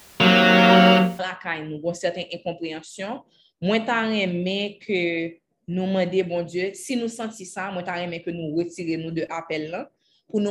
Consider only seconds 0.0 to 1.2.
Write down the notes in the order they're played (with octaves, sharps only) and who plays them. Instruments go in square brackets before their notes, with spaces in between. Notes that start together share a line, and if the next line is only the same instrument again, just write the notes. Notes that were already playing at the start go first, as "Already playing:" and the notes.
[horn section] C3 D#3 A#3 [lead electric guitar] F#3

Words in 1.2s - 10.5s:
la nous, bon certaine incompréhension, moi, t'as aimé que nous demander, bon Dieu, si nous sentons ça, moi, t'as aimé que nous retirions de appel là, pour nous